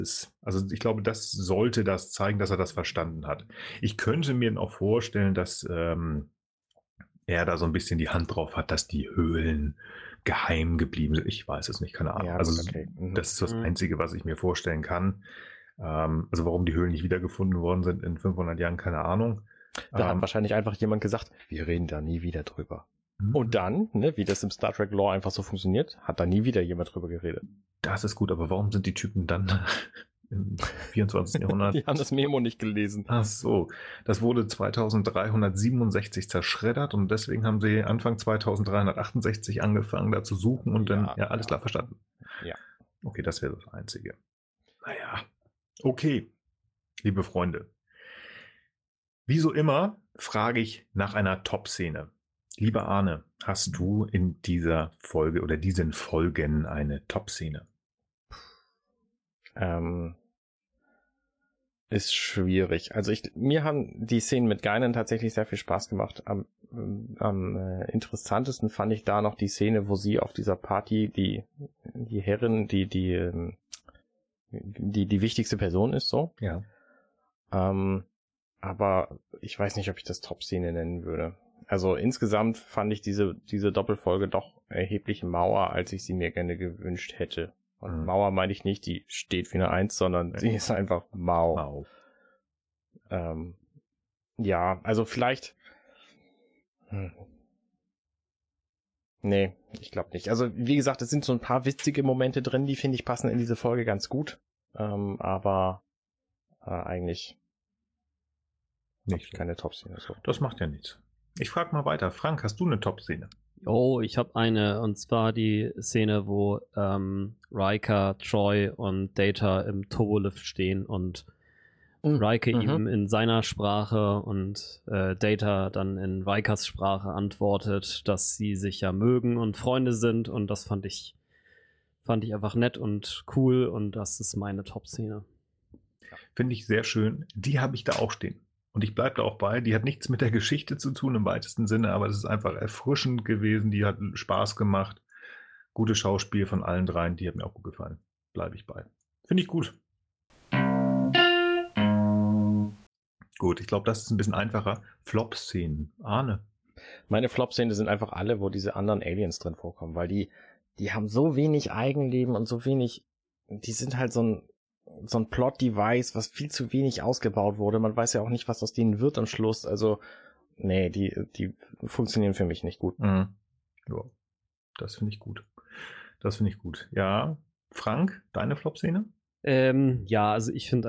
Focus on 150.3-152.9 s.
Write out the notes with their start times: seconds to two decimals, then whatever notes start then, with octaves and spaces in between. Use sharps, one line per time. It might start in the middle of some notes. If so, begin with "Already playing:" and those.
150.53 C2
151.15 F4 F5
151.77 G#2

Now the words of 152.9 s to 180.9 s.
Gut, ich glaube, das ist ein bisschen einfacher. Flop-Szenen. Ahne. Meine Flop-Szenen sind einfach alle, wo diese anderen Aliens drin vorkommen, weil die, die haben so wenig Eigenleben und so wenig, die sind halt so ein, so ein Plot-Device, was viel zu wenig ausgebaut wurde. Man weiß ja auch nicht, was aus denen wird am Schluss. Also nee, die, die funktionieren für mich nicht gut. Mhm. Ja, das finde ich gut. Das finde ich gut. Ja, Frank, deine Flop-Szene? Ähm, ja, also ich finde